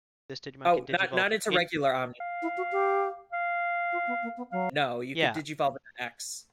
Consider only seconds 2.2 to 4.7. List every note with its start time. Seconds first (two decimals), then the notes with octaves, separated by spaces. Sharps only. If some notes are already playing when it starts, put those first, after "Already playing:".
Already playing: F5
2.42 E4
2.57 F#4
2.72 G4
3.32 F5
3.92 F4
4.07 B3
4.23 A#3
4.37 B3
4.52 F#3 F5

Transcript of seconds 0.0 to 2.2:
This Digimon Oh, can not not into in- regular Omni.